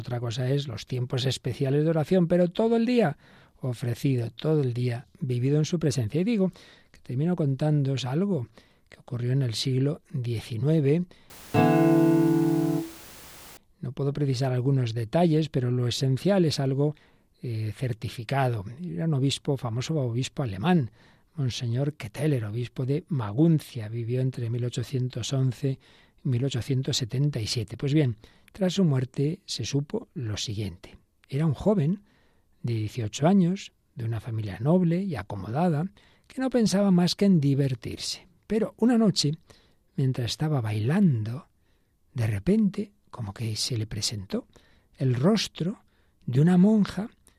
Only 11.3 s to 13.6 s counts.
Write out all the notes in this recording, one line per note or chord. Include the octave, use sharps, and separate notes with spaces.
D3 E3 B3